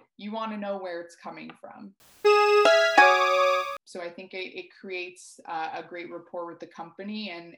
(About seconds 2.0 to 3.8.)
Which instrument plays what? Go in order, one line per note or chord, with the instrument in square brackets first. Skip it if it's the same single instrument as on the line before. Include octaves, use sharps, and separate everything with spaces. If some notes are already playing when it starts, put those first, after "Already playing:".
[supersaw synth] G#4 D#6 E7
[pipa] E5 [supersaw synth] F6 G#6 B6
[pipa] F#4 G#5 [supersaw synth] C#5 D6 D#6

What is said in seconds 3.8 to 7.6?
So i think it, it creates uh, a great rapport with the company and